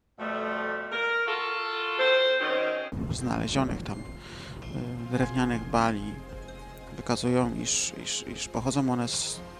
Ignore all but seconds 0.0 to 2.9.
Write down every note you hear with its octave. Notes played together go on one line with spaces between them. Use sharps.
F2 B2 G3 A3
A#4
F4 F#4 A4
C4 C5
D#3 F#3 C4 C#4 D#4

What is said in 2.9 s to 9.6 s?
znalezionych tam y, drewnianych bali wykazują, iż, iż, iż pochodzą one z